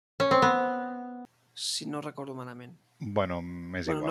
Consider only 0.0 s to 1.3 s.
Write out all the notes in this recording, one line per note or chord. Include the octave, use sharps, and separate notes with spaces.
C#4
C4
B3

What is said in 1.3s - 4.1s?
si no recordo malament. Bueno, m'és Bueno, igual.